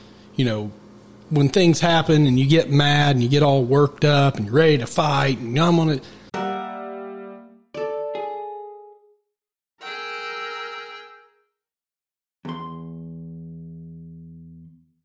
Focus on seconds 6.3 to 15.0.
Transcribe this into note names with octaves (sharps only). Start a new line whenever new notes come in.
G3 A#3 A#4 E5 F#5
A4 D5
G#4
G#4 A#4 G5 E6
E2 C6